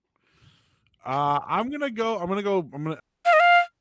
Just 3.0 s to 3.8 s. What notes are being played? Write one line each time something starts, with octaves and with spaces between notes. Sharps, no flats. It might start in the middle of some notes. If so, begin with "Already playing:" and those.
F5
D#5
F5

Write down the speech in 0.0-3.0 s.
Uh, I'm gonna go. I'm gonna go. I'm gonna.